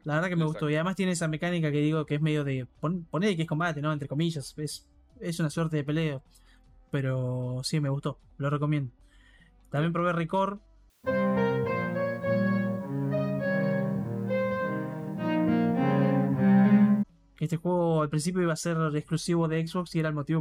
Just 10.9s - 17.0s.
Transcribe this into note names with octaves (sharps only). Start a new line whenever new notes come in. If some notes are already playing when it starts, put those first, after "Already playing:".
C3 G3 C5
A#4
A#2 F3 C5
C#5
A#2 G3 C#5
C#3 G3
D#5
C3 D#3 G3 C#5
A#2 G3
C5
C3 D#3 G3
A#2 F3 D#4
A#3
C#3 G3 C4
C3 G3
G#3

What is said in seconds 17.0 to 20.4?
Que este juego al principio iba a ser exclusivo de Xbox y era el motivo